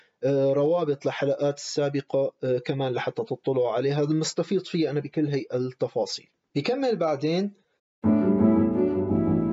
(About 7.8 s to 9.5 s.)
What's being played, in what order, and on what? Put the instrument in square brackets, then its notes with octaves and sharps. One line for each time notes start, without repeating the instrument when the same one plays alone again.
[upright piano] A2 [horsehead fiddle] D4
[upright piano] G3
[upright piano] A2 [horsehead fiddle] E4
[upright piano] A2
[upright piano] F#3 [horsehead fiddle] D4
[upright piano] G2
[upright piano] A1 [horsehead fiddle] E4
[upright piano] A1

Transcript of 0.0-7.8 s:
آه، روابط لحلقات السابقه آه، كمان لحتى تطلعوا عليها. مستفيض فيها أنا بكل هي التفاصيل. بكمل بعدين.